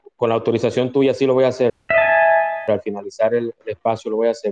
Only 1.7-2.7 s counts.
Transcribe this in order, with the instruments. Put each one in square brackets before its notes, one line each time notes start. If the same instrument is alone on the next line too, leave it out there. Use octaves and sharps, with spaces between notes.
[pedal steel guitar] E5
D#5
A5
G#5